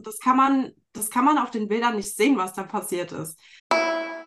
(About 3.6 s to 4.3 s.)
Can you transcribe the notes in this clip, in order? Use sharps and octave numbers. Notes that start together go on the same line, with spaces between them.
E4